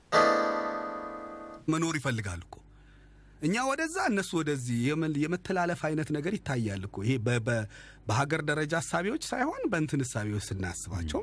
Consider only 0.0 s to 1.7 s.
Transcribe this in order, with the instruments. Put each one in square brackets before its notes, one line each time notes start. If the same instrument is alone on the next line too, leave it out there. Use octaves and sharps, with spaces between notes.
[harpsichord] F3 G#3 A3 B3 D4 E4